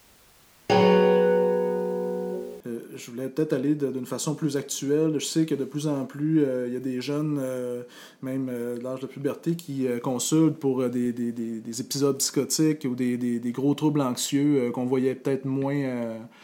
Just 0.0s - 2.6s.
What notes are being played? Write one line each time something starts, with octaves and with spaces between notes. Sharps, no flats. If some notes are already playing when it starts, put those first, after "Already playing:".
F#3 B3 G#4 G5 F7